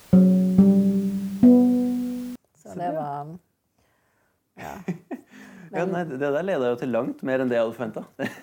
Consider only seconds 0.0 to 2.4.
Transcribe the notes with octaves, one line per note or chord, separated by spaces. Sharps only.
F#3
G3
B3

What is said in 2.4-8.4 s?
Så det var Ja. ja nei, det der leda jo til langt mer enn det jeg hadde forventa.